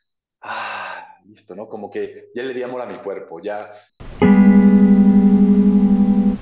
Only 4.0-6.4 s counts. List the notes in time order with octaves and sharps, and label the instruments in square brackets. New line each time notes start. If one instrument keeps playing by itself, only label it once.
[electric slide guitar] G3 G#3 B3 G#4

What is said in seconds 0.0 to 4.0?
ah, listo, ¿no? Como que ya le di amor a mi cuerpo, ya